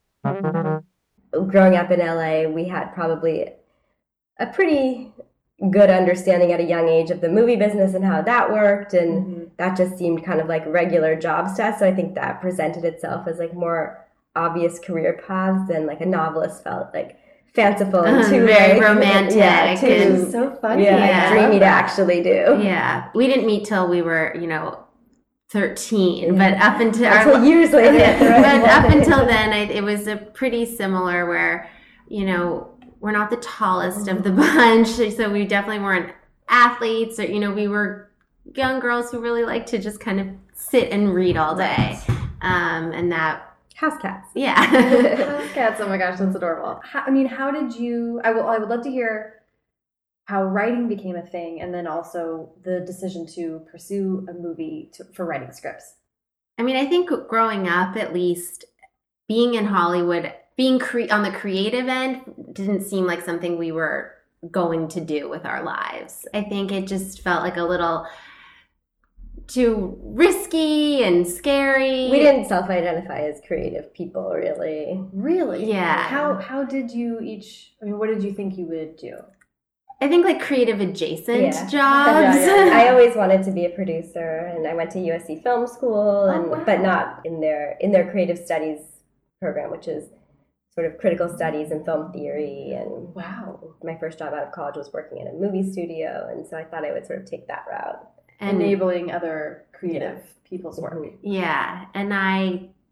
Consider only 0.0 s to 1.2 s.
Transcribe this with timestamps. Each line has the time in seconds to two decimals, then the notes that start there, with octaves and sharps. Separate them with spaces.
0.25 C#3 G#3
0.30 F#3
0.34 G3
0.44 D#3 F3
0.54 E3 G3
0.63 D#3 F#3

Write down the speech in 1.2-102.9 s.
growing up in LA, we had probably a pretty good understanding at a young age of the movie business and how that worked, and that just seemed kind of like regular jobs to us. So I think that presented itself as like more obvious career paths than like a novelist felt like fanciful and too Very like, romantic yeah, too, and- So funny. yeah, Yeah. dreamy to actually do. yeah, we didn't meet till we were, you know, thirteen. But up until our years later. but up until then, I, it was a pretty similar where, you know, we're not the tallest of the bunch, so we definitely weren't athletes, or you know, we were young girls who really like to just kind of sit and read all day, um, and that, house cats. yeah. House cats. Oh my gosh, that's adorable. How, I mean, how did you? I will. I would love to hear how writing became a thing, and then also the decision to pursue a movie to, for writing scripts. I mean, I think growing up, at least being in Hollywood, being cre- on the creative end didn't seem like something we were going to do with our lives. I think it just felt like a little too risky and scary. We didn't self-identify as creative people, really. Really? Yeah. How How did you each? I mean, what did you think you would do? I think like creative adjacent Yeah. jobs. Yeah, yeah. I always wanted to be a producer, and I went to USC Film School, oh, and wow. but not in their in their creative studies program, which is sort of critical studies and film theory. And Wow. my first job out of college was working in a movie studio, and so I thought I would sort of take that route. And Enabling other creative people's work. Yeah, and I,